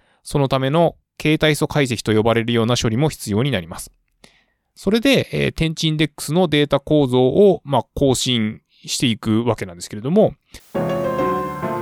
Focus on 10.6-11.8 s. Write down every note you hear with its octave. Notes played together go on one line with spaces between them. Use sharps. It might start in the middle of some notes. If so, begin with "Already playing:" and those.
E2 C3 F3 G#3 C#5
C#5
C5
D2 D3 F#3 C5
A#2 F3 A3